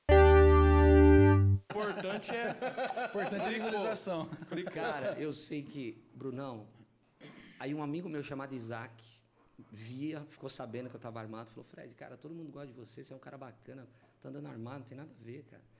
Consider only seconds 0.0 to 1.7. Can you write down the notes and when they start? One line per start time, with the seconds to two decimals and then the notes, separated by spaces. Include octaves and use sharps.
0.09 D#2 D4 G4
1.18 G2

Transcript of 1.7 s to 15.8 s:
importante é. Importante é a visualização. Cara, eu sei que, Brunão, aí um amigo meu chamado Isaac via, ficou sabendo que eu estava armado, falou, Fred, cara, todo mundo gosta de você, você é um cara bacana, tá andando armado, não tem nada a ver, cara.